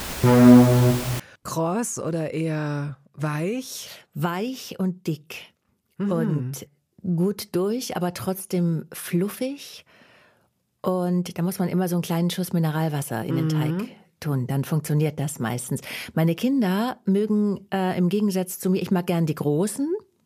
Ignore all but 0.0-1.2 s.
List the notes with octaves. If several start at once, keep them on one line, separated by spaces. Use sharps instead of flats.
B2